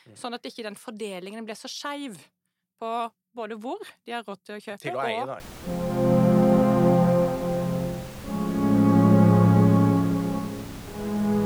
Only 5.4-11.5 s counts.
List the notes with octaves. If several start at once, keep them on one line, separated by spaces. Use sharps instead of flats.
C3 F3 G#3 C4
A2 F3 G#3 C#4
A2 E3 G#3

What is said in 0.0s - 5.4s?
sånn at ikke den fordelingen blir så skeiv på både hvor de har råd til å kjøpe, Til å eie, og da.